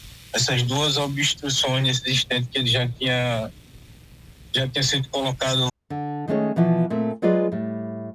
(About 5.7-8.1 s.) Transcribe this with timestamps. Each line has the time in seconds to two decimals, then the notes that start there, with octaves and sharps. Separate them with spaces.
5.90 D3
6.28 D#3 G#3 A3 C#4 C#5
6.56 B2 E3 F3
6.90 A#2 A3 C4
7.22 F#3 G#3 F4 G#4 B4 D5
7.52 A2 G3